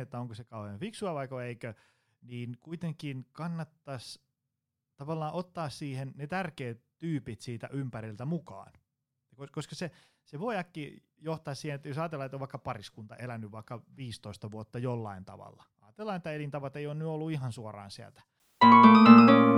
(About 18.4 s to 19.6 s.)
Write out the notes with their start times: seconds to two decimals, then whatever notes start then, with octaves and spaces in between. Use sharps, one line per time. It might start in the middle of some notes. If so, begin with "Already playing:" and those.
18.61 A#2 B5
18.72 C#6
18.83 A3 D6
18.95 D#6
19.05 A#2 E6
19.18 D#6
19.28 C#4 D6